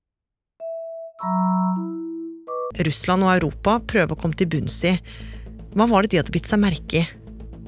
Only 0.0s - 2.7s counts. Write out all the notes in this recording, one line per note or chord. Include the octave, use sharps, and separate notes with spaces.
E5
F#3 E5 A#5 B5 C#6 E6
E4
B4 D#5 C#6 D6